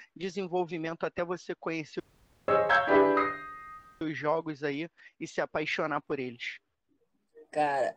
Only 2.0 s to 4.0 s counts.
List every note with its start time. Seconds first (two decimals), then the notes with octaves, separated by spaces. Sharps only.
2.48 G#4 C5 C#5 D#5 E6
2.69 C#5 F5 A#5 E6 G6 G#6
2.87 D4 E4 G4 G#4 B4 E5
3.17 D#6 A#6 C7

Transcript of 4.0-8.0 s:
os jogos aí e se apaixonar por eles. Cara,